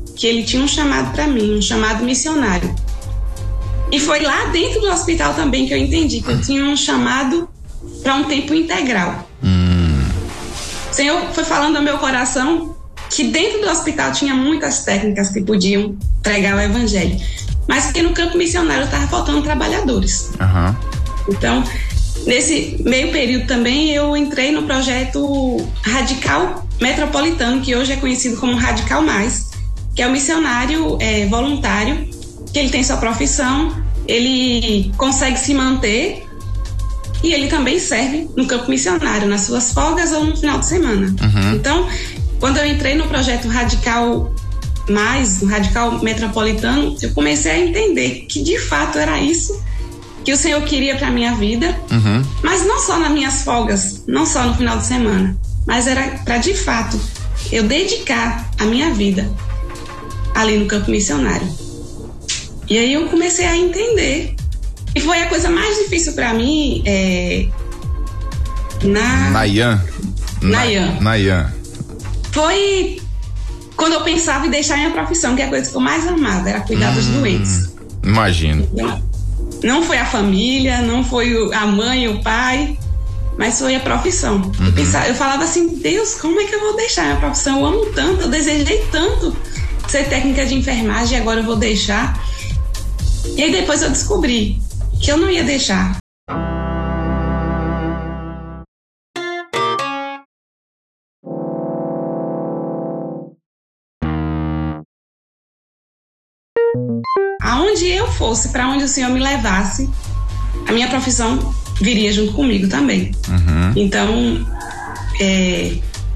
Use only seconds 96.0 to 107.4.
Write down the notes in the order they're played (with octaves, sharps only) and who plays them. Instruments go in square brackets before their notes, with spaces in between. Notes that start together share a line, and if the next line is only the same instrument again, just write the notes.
[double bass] C2 E3
[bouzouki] F4
A#2 G4
C#4
[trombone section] D3 E3 F#3 A3 C4
[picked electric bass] D#2
[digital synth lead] A#4
B2
A#2
C6
G4